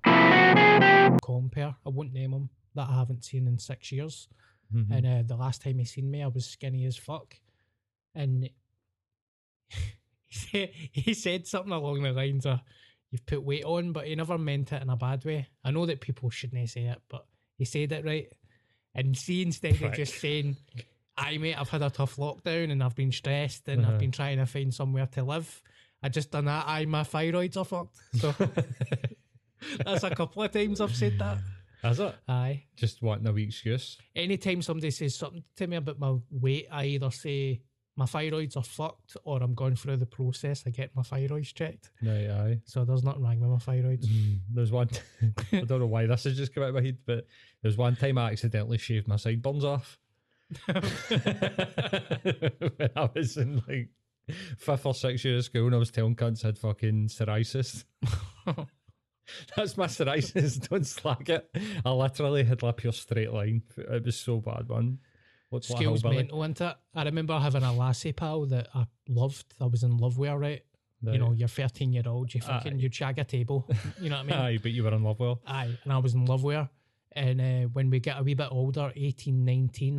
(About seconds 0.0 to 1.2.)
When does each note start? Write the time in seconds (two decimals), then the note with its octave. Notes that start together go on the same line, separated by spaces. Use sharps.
0.06 C3 F3 A#3 E4
0.31 F#4
0.56 G#4
0.81 G4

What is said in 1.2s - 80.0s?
compare. I won't name him that I haven't seen in six years. Mhm. And uh, the last time he seen me, I was skinny as fuck. And he said, he said something along the lines of, You've put weight on, but he never meant it in a bad way. I know that people shouldn't say it, but he said it right. And see, instead of just saying, Aye, mate, I've had a tough lockdown and I've been stressed and Uh-huh. I've been trying to find somewhere to live. I just done that. Aye, my thyroids are fucked. So that's a couple of times I've said that. Is it Aye. just wanting a wee excuse? Anytime somebody says something to me about my weight, I either say my thyroids are fucked or I'm going through the process of getting my thyroids checked. Right, aye. So there's nothing wrong with my thyroids. Mm, there's one. I don't know why this has just come out of my head, but there's one time I accidentally shaved my sideburns off. when I was in like fifth or sixth year of school, and I was telling cunts I had fucking psoriasis. That's my psoriasis. Don't slack it. I literally had like pure straight line. It was so bad, man. A Scales mental into it. I remember having a lassie pal that I loved. I was in love with her, right? You know, you're 13 year old, you fucking, you shag a table. You know what I mean? Aye, but you were in love with her. Aye, and I was in love with her. And uh, when we get a wee bit older, 18, 19,